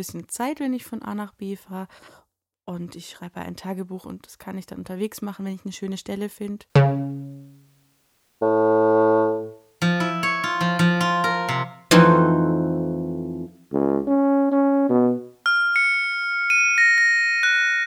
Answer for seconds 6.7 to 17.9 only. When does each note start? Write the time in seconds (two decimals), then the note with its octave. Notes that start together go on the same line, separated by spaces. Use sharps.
6.76 C#3
8.42 A2
9.82 F3
10.00 E4
10.23 C#5
10.44 F4
10.61 F3
10.79 F3
11.00 F4
11.24 A#4
11.49 C3
11.91 F2 E3 A3 C4 D#4
13.73 C#2
14.08 C#4
14.52 C#4
14.90 B2
15.46 F6
15.76 C#7
16.50 D#7
16.78 A#6
16.98 A#6
17.43 F#6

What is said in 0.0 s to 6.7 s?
bisschen Zeit, wenn ich von A nach B fahre und ich schreibe ein Tagebuch und das kann ich dann unterwegs machen, wenn ich eine schöne Stelle finde.